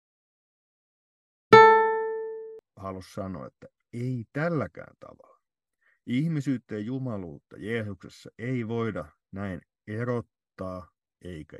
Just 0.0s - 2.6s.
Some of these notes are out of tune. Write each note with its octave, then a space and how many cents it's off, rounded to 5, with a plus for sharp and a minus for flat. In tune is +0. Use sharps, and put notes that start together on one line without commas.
A4 +15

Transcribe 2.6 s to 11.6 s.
halusi sanoa, että ei tälläkään tavalla. Ihmisyyttä ja jumaluutta Jeesuksessa ei voida näin erottaa eikä